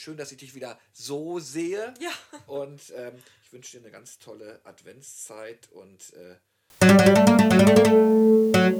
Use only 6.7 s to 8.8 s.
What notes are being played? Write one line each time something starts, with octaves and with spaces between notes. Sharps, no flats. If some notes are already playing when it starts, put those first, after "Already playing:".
F#3
G3
F#3
G3
A3
A#3
A3
F#3
G3
A3
A#3
A3
F#3